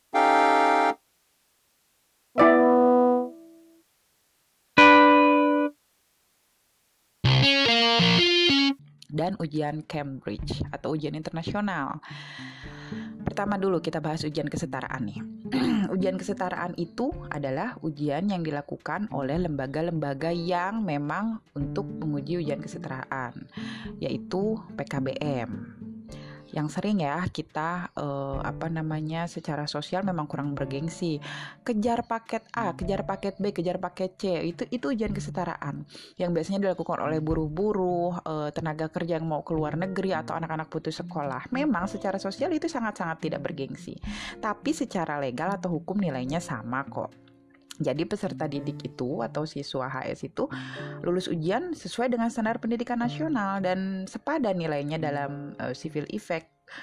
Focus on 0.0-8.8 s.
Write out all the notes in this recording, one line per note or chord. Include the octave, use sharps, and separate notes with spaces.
C#4 D#4 G4 A4 F5 G5
B3 E4 D5 E5
D4 B4
C2
C#4
A#4 F5
F3 A#4
F4
C#4